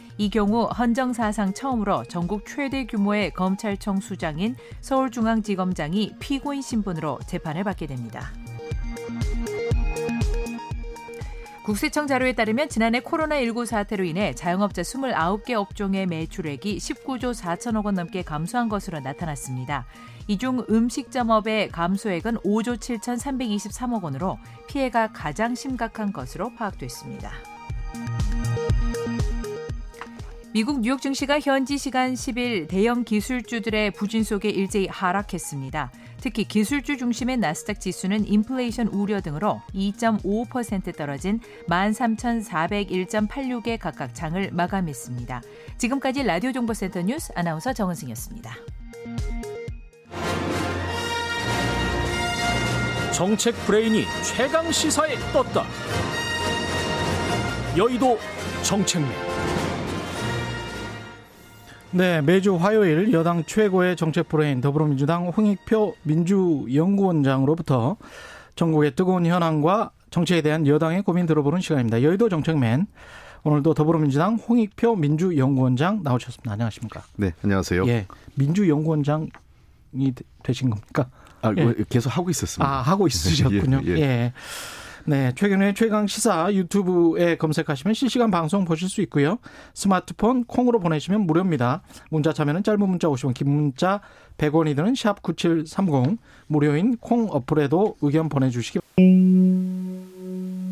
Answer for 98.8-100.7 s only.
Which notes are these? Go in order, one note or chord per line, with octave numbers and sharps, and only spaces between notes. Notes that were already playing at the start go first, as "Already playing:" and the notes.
F#3